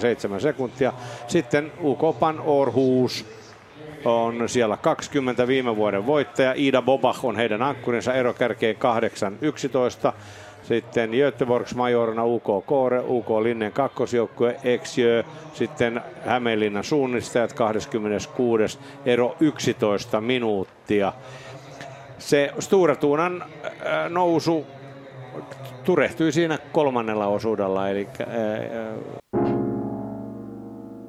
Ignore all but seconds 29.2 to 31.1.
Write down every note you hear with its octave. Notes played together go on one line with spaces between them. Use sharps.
C2 A#2 G#3 C#4 F4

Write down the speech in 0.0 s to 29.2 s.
7 sekuntia. Sitten Ukopan Orhus on siellä 20 viime vuoden voittaja. Ida Bobach on heidän ankkurinsa ero kärkeen 8 11. Sitten Göteborgs Majorna UK Kore, UK Linnen kakkosjoukkue Exjö, sitten Hämeenlinnan suunnistajat 26. ero 11 minuuttia. Se Sturatuunan äh, nousu turehtui siinä kolmannella osuudella, eli äh,